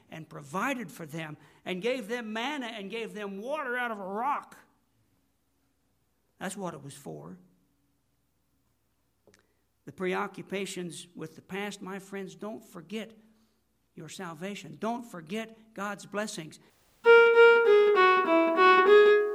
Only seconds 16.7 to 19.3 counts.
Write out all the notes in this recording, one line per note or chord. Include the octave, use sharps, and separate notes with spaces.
A#4
A#4
G#4
F#4
E4
F#4
G#4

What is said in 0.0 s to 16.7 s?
and provided for them and gave them manna and gave them water out of a rock. That's what it was for. The preoccupations with the past, my friends, don't forget your salvation. Don't forget God's blessings.